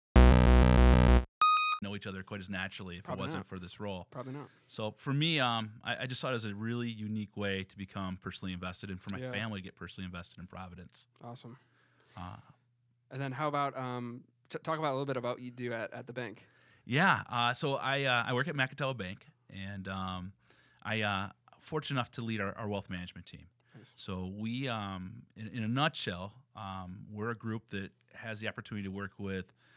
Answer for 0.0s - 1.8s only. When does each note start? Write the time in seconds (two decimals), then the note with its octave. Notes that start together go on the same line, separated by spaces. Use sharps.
0.16 B1
1.41 D#6